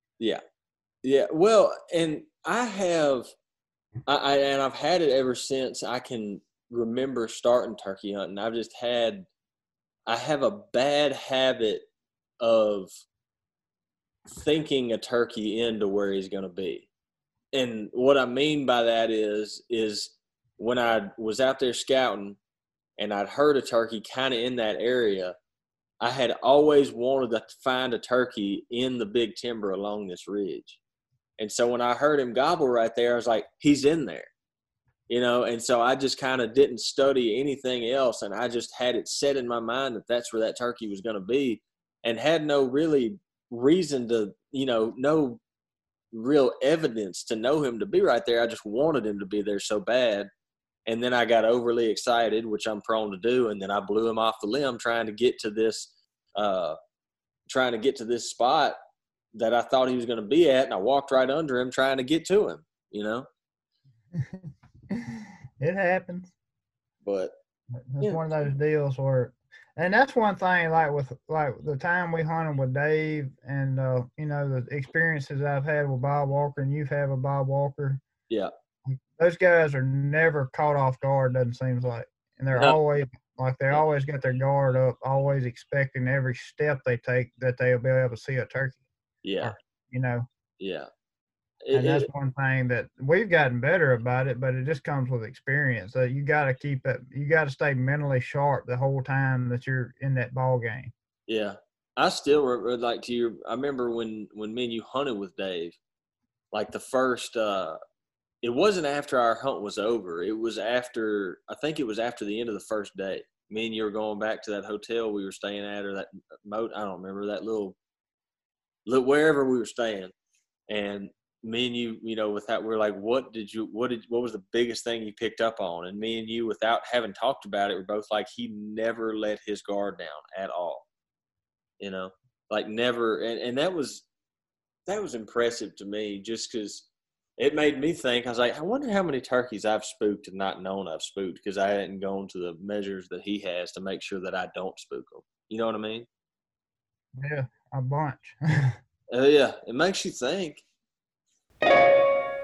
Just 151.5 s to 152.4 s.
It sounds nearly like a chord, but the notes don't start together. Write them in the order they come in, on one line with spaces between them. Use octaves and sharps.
D#5 F5 C#5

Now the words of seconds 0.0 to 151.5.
Yeah, yeah. Well, and I have, I, I and I've had it ever since I can remember starting turkey hunting. I've just had I have a bad habit of thinking a turkey into where he's going to be. And what I mean by that is is when I was out there scouting and I'd heard a turkey kind of in that area, I had always wanted to find a turkey in the big timber along this ridge. And so when I heard him gobble right there, I was like, he's in there you know and so i just kind of didn't study anything else and i just had it set in my mind that that's where that turkey was going to be and had no really reason to you know no real evidence to know him to be right there. I just wanted him to be there so bad and then i got overly excited which i'm prone to do and then i blew him off the limb trying to get to this uh trying to get to this spot that i thought he was going to be at and i walked right under him trying to get to him you know it happens. But it's yeah. one of those deals where, and that's one thing. Like with like the time we hunted with Dave, and uh, you know the experiences I've had with Bob Walker, and you've had with Bob Walker. Yeah, those guys are never caught off guard. Doesn't seem like, and they're no. always like they always got their guard up, always expecting every step they take that they'll be able to see a turkey. Yeah, or, you know. Yeah, and that's one thing that we've gotten better about it, but it just comes with experience. So you got to keep it. You got to stay mentally sharp the whole time that you're in that ball game. Yeah, I still would like to. Your, I remember when when me and you hunted with Dave, like the first. uh It wasn't after our hunt was over. It was after. I think it was after the end of the first day. Me and you were going back to that hotel we were staying at, or that moat. I don't remember that little, little wherever we were staying, and me and you, you know, with that, we're like, what did you, what did, what was the biggest thing you picked up on? And me and you, without having talked about it, we're both like, he never let his guard down at all. You know, like never. And, and that was, that was impressive to me just because it made me think. I was like, I wonder how many turkeys I've spooked and not known I've spooked because I hadn't gone to the measures that he has to make sure that I don't spook them. You know what I mean? Yeah, a bunch. uh, yeah, it makes you think